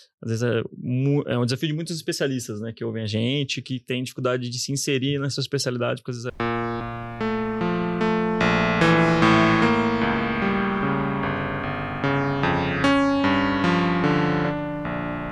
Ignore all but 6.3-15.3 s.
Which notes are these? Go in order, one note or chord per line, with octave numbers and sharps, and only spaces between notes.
A#2
A#2
A3
F3
A3
A#1
E3
A2
A#3
C#2
G3
C#3
G1
G1
C#3
F2
C#4
G2
F3
D3
D4
A#1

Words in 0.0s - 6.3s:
às vezes, é, é um desafio de muitos especialistas, né? Que ouvem a gente, que tem dificuldade de se inserir nessa especialidade, porque às vezes